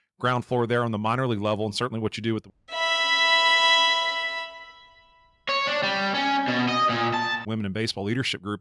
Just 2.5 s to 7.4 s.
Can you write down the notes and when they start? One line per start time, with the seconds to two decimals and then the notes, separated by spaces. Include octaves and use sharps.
2.73 E5 B5
5.49 C#5
5.67 D4
5.83 G3
6.15 C#4
6.48 B2
6.69 D#5
6.89 A#2
7.14 A5